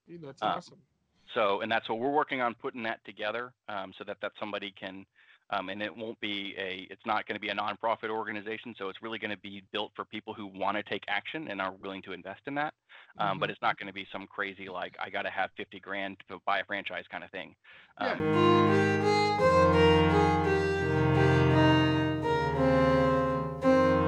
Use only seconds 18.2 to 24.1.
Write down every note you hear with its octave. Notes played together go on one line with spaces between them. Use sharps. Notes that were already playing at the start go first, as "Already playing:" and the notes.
Already playing: G#2 D#3
F4
G4
G#4
F2 D#3 C5
A#4
G#4
G4
F2 C3 D#3
G4
D#4
D#2 C#3 A#4
C4
F2 D#3 C4